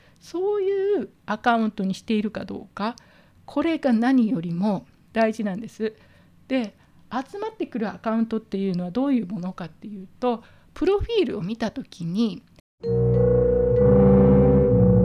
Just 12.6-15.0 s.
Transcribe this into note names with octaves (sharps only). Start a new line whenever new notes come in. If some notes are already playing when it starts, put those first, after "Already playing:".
B1 B2 F#3 A#4
B4
C#2 B2 G3 C4 B4
B1 A2 F#3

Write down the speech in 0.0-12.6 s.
そういうアカウントにしているかどうかこれが何よりも大事なんです。で集まってくるアカウントっていうのはどういうものかっていうとプロフィールを見た時に